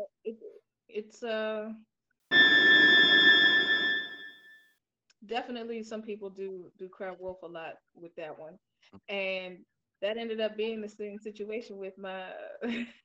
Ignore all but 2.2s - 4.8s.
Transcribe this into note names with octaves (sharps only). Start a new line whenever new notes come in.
G#6 A6